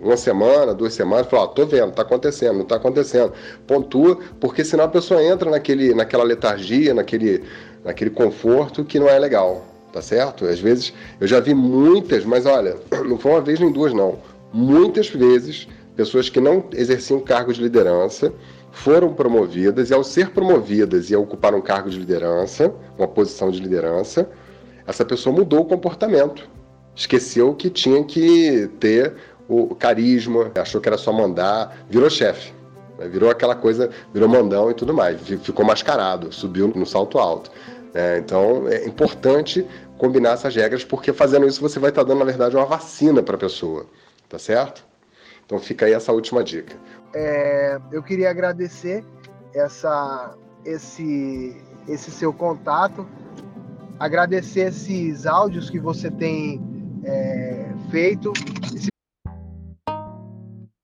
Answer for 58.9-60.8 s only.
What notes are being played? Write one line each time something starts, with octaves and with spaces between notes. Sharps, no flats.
E2 G3
G#2 E3 D#4
A2 F#3